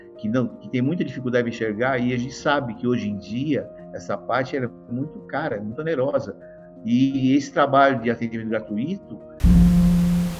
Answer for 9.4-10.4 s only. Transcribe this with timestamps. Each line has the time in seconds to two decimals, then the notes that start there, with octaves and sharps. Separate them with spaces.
9.44 F3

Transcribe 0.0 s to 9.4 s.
que não que tem muita dificuldade de enxergar e a gente sabe que hoje em dia essa parte é muito cara, muito onerosa. E esse trabalho de atendimento gratuito